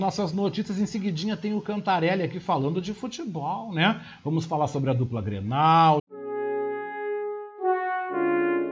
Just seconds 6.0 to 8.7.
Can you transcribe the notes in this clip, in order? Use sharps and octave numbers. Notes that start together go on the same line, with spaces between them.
B2 F#3 C#4 G#4
F#4
D3 G#3 C#4 F4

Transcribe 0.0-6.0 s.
nossas notícias, em seguidinha tem o Cantarelli aqui falando de futebol, né? Vamos falar sobre a dupla Grenal,